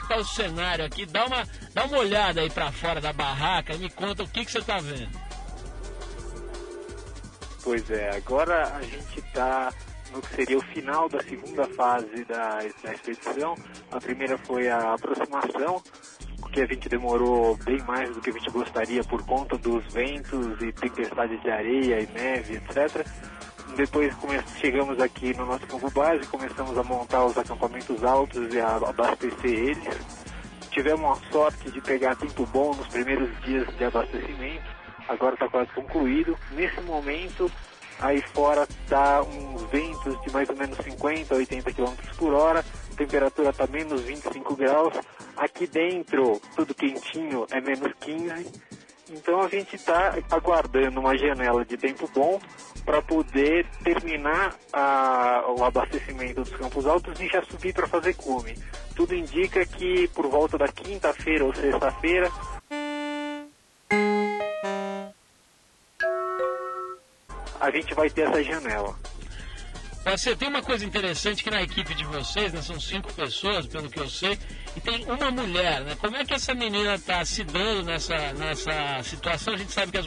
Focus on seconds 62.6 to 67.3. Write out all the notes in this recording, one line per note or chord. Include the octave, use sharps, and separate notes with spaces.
D4
G#3 G#4 C7
D#5
G3
F#4 E5 E6 G6 G#6
C5 C#6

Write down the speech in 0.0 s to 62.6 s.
que tá o cenário aqui? Dá uma, dá uma olhada aí para fora da barraca e me conta o que, que você tá vendo. Pois é, agora a gente está no que seria o final da segunda fase da, da expedição. A primeira foi a aproximação, porque a gente demorou bem mais do que a gente gostaria por conta dos ventos e tempestades de areia e neve, etc. Depois chegamos aqui no nosso campo base, começamos a montar os acampamentos altos e a abastecer eles. Tivemos a sorte de pegar tempo bom nos primeiros dias de abastecimento, agora está quase concluído. Nesse momento, aí fora tá uns ventos de mais ou menos 50 a 80 km por hora, temperatura está menos 25 graus. Aqui dentro, tudo quentinho, é menos 15. Então a gente está aguardando uma janela de tempo bom para poder terminar a- o abastecimento dos campos altos e já subir para fazer cume. Tudo indica que por volta da quinta-feira ou sexta-feira